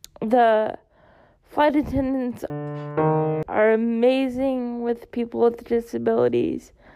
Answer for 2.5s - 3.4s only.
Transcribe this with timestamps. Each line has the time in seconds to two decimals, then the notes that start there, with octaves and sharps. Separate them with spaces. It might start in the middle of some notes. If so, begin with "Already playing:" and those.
Already playing: D3
2.97 D#3